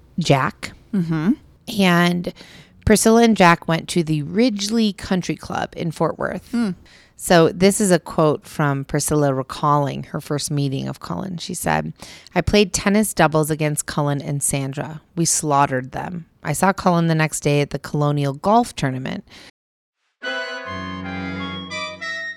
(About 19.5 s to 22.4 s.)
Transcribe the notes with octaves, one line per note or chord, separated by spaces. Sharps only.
B3 C4 B4 C#5 E5 F#6
F#2 E3 C6
C#4 G#4 F5 G5
C#6
D#5 B5 D6
E5 A#6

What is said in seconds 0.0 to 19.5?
Jack. Mm-hmm. And Priscilla and Jack went to the Ridglea Country Club in Fort Worth. Hmm. So this is a quote from Priscilla recalling her first meeting of Cullen. She said, I played tennis doubles against Cullen and Sandra. We slaughtered them. I saw Cullen the next day at the Colonial Golf Tournament.